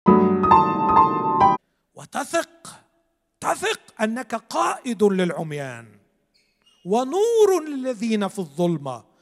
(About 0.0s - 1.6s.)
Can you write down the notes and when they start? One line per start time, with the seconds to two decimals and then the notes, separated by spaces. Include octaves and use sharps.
0.06 G2 F#3 A3 B5 D#6
0.43 D#6
0.51 A5 C6
0.89 D#6
0.96 A5 C6
1.40 G5 B5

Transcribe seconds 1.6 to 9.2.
وتثق تثق أنك قائد للعميان ونور للذين في الظلمة